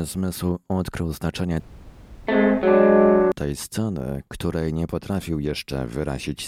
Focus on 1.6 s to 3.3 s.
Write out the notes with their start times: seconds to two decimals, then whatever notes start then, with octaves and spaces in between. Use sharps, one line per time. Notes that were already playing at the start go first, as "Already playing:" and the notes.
2.28 G#3 A3 C4
2.63 F#3 G#3 D4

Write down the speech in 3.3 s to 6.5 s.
tej sceny, której nie potrafił jeszcze wyrazić